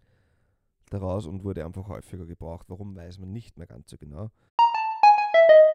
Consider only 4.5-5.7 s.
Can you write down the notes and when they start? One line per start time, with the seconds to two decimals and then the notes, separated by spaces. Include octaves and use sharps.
4.59 A#5
4.74 A5
5.03 G#5
5.18 G#5
5.34 E5
5.49 D#5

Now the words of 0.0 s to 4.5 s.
Daraus und wurde einfach häufiger gebraucht. Warum weiß man nicht mehr ganz so genau.